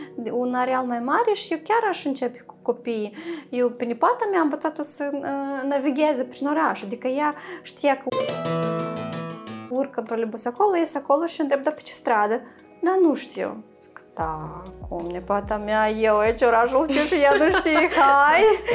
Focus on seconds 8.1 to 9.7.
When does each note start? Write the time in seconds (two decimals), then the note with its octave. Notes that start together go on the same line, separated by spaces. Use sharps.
8.12 C5
8.20 D5
8.28 E2 E5
8.45 E3
8.63 A3
8.79 E2
8.96 A2
9.12 E3
9.30 A3
9.47 A2